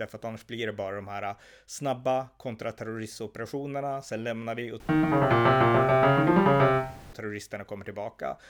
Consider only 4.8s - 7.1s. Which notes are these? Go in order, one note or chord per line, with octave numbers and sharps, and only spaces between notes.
D#3
D#3
C#3
C3
A#2
C3
A#2
C3
C3
C#3
D#3
F3
G3
C#3
C3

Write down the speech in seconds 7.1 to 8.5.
terroristerna kommer tillbaka.